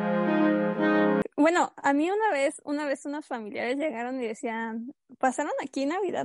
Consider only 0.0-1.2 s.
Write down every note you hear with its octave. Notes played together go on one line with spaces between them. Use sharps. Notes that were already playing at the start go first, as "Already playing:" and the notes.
Already playing: F3 G#3
D#4
F3 G#3 C#4 D#4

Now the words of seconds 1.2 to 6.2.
Bueno, a mí una vez, una vez unos familiares llegaron y decían, pasaron aquí Navidad,